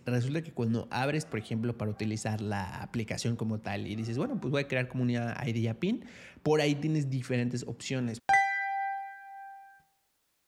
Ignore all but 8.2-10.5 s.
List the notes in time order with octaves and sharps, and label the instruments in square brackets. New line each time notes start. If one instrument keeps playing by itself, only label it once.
[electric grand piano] G5 B6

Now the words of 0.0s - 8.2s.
Resulta que cuando abres, por ejemplo, para utilizar la aplicación como tal y dices, bueno, pues voy a crear como una Idea Pin, por ahí tienes diferentes opciones.